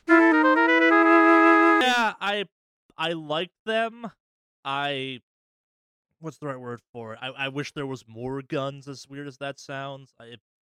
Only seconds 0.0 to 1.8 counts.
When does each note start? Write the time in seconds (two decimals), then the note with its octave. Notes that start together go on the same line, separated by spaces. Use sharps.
0.08 E4 F4
0.20 A4
0.32 D#4 A#4
0.44 C5
0.56 E4 A#4
0.68 B4
0.80 B4
0.91 G#4
1.04 G#4